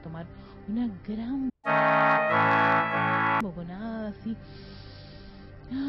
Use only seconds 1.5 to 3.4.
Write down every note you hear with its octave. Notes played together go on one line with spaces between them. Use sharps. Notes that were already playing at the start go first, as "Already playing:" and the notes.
D#3 A3 C#4 D#5
A2 E3 A3 C#4 E5
A2 E3 A3 C#4